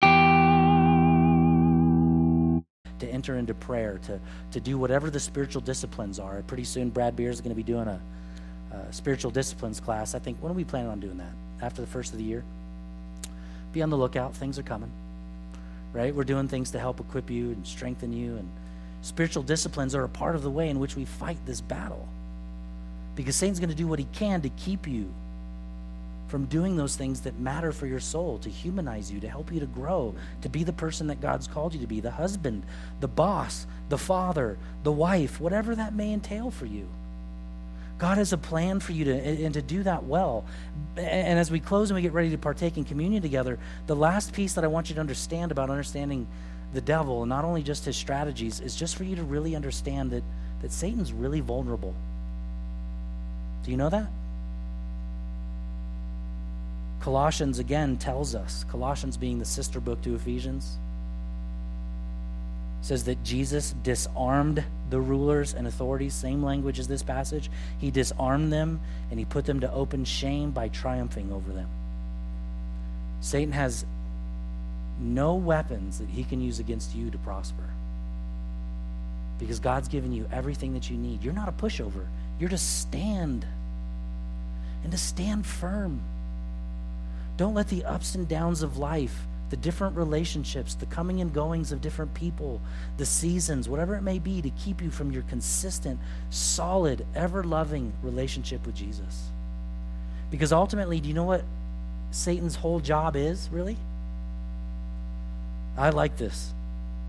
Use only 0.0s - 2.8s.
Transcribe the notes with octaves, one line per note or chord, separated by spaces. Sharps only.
E2 G4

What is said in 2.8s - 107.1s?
to enter into prayer, to, to do whatever the spiritual disciplines are. Pretty soon, Brad Beers is going to be doing a, uh, spiritual disciplines class. I think, when are we planning on doing that? After the first of the year? Be on the lookout. Things are coming, right? We're doing things to help equip you and strengthen you. And spiritual disciplines are a part of the way in which we fight this battle. Because Satan's going to do what he can to keep you from doing those things that matter for your soul, to humanize you, to help you to grow, to be the person that God's called you to be the husband, the boss, the father, the wife, whatever that may entail for you. God has a plan for you to and to do that well. And as we close and we get ready to partake in communion together, the last piece that I want you to understand about understanding the devil and not only just his strategies is just for you to really understand that that Satan's really vulnerable. Do you know that? Colossians again tells us, Colossians being the sister book to Ephesians, says that Jesus disarmed the rulers and authorities, same language as this passage. He disarmed them and he put them to open shame by triumphing over them. Satan has no weapons that he can use against you to prosper. Because God's given you everything that you need. You're not a pushover, you're to stand and to stand firm. Don't let the ups and downs of life the different relationships, the coming and goings of different people, the seasons, whatever it may be, to keep you from your consistent, solid, ever loving relationship with Jesus. Because ultimately, do you know what Satan's whole job is, really? I like this.